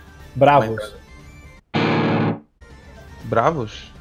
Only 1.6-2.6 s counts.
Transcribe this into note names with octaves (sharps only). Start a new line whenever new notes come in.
A2 D3 E3 F#3 A#3